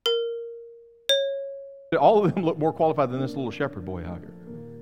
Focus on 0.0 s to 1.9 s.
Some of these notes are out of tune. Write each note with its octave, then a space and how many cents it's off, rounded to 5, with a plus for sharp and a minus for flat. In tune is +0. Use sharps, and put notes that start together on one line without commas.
A#4 +0
C#5 -10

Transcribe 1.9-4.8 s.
All of them look more qualified than this little shepherd boy out here.